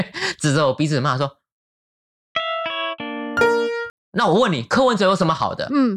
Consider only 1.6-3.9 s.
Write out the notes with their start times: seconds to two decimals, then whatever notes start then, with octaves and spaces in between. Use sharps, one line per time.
2.36 E5 F5
2.66 E4 C#5
3.00 A#3 D4
3.37 A#4 F6